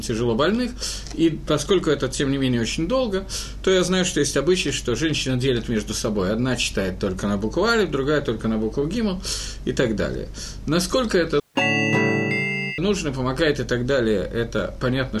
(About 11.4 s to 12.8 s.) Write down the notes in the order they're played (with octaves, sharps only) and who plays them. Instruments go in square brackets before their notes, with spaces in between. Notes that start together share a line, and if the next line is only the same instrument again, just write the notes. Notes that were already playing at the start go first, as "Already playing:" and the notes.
[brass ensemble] A2 D3 [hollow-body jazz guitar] C#4 F#5 A5 [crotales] B6 E7 F7
[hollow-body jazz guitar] C#3 G3 A3 [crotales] B6
[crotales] C7